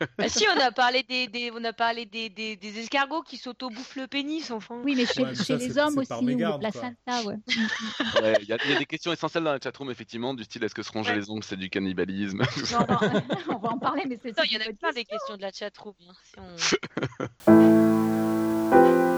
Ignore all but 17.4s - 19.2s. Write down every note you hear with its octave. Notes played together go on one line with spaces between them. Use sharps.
A2 E3 A3 E4
F3 C4 G4 B4